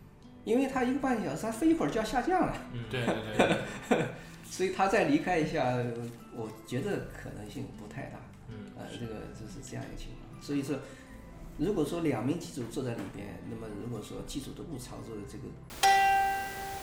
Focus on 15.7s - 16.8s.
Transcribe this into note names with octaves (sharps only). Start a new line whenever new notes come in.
G4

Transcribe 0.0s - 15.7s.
因为他一个半小时，他飞一会儿就要下降了，对对对对，所以他再离开一下，我觉得可能性不太大。嗯，呃，这个就是这样一个情况。所以说，如果说两名机组坐在里边，那么如果说机组的误操作的这个